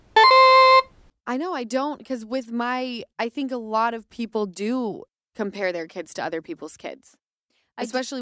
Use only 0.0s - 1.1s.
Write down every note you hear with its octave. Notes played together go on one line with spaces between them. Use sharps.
A4
C6
C5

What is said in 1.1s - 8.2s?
I know I don't because with my, I think a lot of people do compare their kids to other people's kids, I d- especially